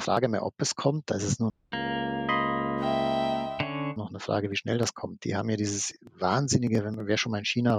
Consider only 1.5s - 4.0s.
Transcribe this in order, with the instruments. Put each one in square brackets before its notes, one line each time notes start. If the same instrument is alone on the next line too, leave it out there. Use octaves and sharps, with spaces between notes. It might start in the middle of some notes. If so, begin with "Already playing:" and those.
[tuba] C#2 [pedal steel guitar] A#3
[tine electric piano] D#5 B5 C6
[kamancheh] E5 G5
[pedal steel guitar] D3 C#4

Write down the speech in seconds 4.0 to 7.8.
noch eine Frage, wie schnell das kommt. Die haben ja dieses wahnsinnige, wenn man, wer schon mal in China